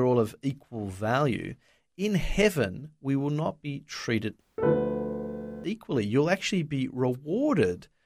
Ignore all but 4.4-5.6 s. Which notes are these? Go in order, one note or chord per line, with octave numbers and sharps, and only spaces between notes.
A4
D2 D3 F3 B4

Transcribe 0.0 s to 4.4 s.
all of equal value, in heaven we will not be treated